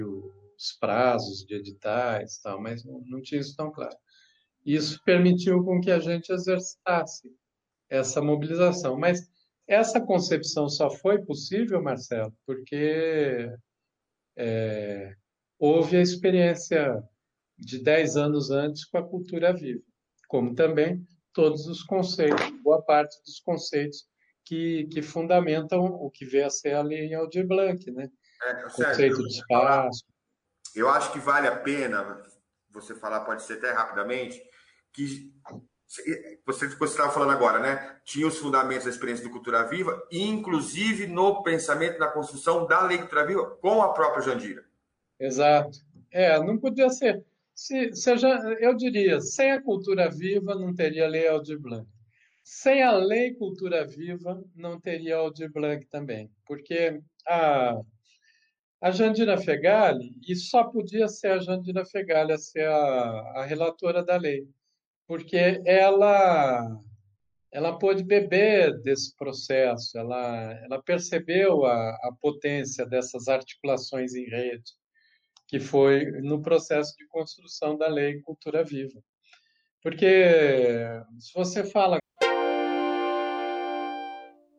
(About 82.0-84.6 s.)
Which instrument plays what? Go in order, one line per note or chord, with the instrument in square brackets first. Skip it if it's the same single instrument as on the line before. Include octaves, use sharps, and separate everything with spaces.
[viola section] D4 F4 [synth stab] A#4 C5 [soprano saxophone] G5